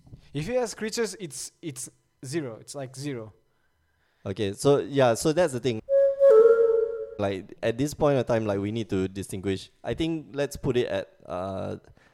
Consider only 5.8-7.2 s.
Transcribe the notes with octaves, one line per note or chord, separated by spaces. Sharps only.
C#5
C#5
A4
A#4